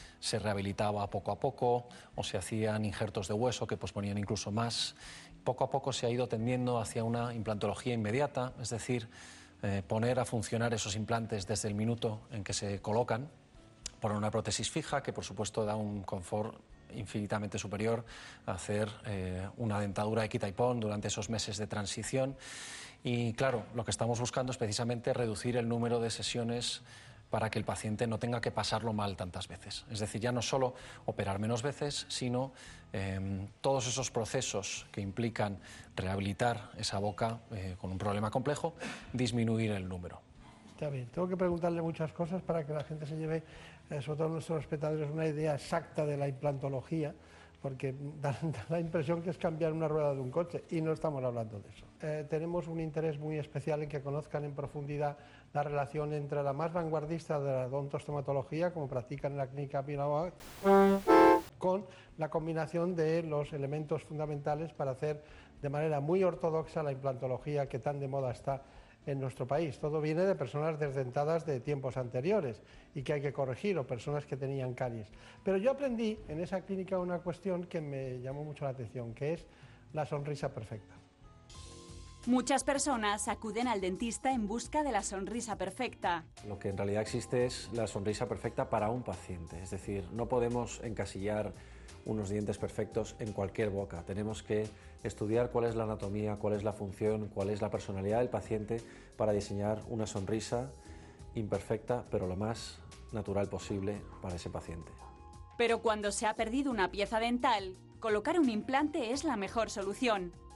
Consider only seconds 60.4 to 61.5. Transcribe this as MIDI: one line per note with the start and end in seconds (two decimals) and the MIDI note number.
60.65 60.94 55
61.08 61.33 64
61.08 61.33 66
61.08 61.33 68
61.08 61.33 69
61.08 61.33 72
61.08 61.33 81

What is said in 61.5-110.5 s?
con la combinación de los elementos fundamentales para hacer de manera muy ortodoxa la implantología que tan de moda está en nuestro país. Todo viene de personas desdentadas de tiempos anteriores y que hay que corregir, o personas que tenían caries. Pero yo aprendí en esa clínica una cuestión que me llamó mucho la atención, que es la sonrisa perfecta. Muchas personas acuden al dentista en busca de la sonrisa perfecta. Lo que en realidad existe es la sonrisa perfecta para un paciente, es decir, no podemos encasillar unos dientes perfectos en cualquier boca. Tenemos que estudiar cuál es la anatomía, cuál es la función, cuál es la personalidad del paciente para diseñar una sonrisa imperfecta, pero lo más natural posible para ese paciente. Pero cuando se ha perdido una pieza dental, colocar un implante es la mejor solución.